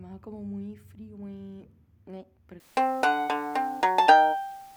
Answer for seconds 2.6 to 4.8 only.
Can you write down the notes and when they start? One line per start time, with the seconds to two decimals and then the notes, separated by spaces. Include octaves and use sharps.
2.77 C4
3.03 D3 F#5
3.30 D3
3.55 C4
3.83 F#3
3.98 A5
4.08 D#3 G5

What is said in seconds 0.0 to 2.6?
mejor como muy frío, muy... eh, Pero